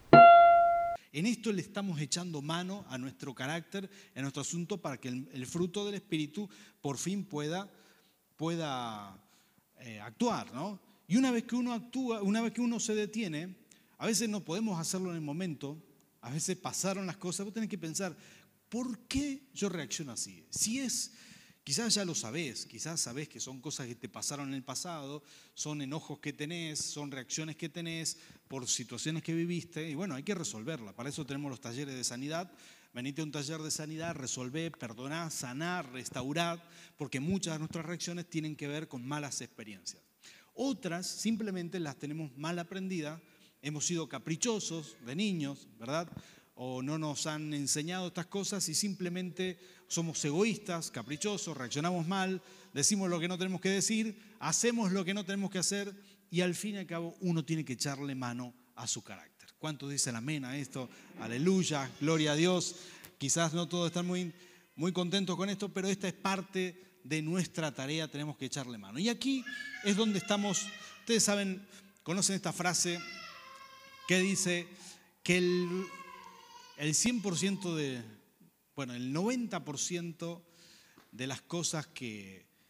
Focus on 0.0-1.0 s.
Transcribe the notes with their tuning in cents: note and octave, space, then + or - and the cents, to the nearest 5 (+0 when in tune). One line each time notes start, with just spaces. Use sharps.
F5 -25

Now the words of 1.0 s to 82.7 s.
En esto le estamos echando mano a nuestro carácter, a nuestro asunto, para que el, fruto del Espíritu por fin pueda, pueda eh, actuar. ¿no? Y una vez que uno actúa, una vez que uno se detiene, a veces no podemos hacerlo en el momento, a veces pasaron las cosas, vos tenés que pensar, ¿por qué yo reacciono así? Si es, quizás ya lo sabés, quizás sabés que son cosas que te pasaron en el pasado, son enojos que tenés, son reacciones que tenés por situaciones que viviste, y bueno, hay que resolverla. Para eso tenemos los talleres de sanidad. Venite a un taller de sanidad, resolver, perdonar, sanar, restaurar, porque muchas de nuestras reacciones tienen que ver con malas experiencias. Otras simplemente las tenemos mal aprendidas, hemos sido caprichosos de niños, ¿verdad? O no nos han enseñado estas cosas y simplemente somos egoístas, caprichosos, reaccionamos mal, decimos lo que no tenemos que decir, hacemos lo que no tenemos que hacer y al fin y al cabo uno tiene que echarle mano a su carácter. ¿Cuántos dicen amén a esto? Aleluya, gloria a Dios. Quizás no todos están muy, muy contentos con esto, pero esta es parte de nuestra tarea tenemos que echarle mano. Y aquí es donde estamos, ustedes saben, conocen esta frase que dice que el, el 100% de, bueno, el 90% de las cosas que,